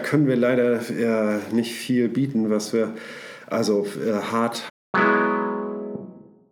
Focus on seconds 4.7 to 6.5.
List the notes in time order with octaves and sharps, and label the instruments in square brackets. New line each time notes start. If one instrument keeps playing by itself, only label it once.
[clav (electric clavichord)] F#3 G#3 B3 E4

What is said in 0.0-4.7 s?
können wir leider äh, nicht viel bieten, was wir, also äh, hart,